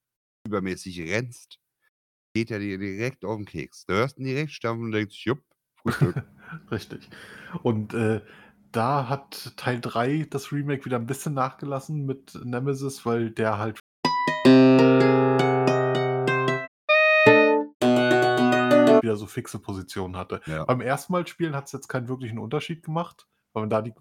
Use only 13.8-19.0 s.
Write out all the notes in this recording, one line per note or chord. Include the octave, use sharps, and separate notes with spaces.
B5
D#5
C3
A#4
G#4
F#5
D#5
F#5
C5
E5
D#5
D4 A4
B2
F#5
F#4
F#5
B3
D#5
D4
A3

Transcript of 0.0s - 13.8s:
übermäßig rennst, geht er dir direkt auf den Keks. Du hörst ihn direkt stampfen und denkst, jupp, Frühstück. Richtig. Und äh, da hat Teil 3 das Remake wieder ein bisschen nachgelassen mit Nemesis, weil der halt